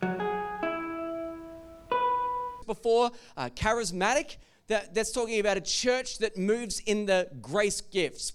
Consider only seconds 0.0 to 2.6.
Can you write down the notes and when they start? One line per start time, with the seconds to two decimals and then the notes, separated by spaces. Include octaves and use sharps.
0.02 F#3
0.20 G#4
0.63 E4
1.92 B4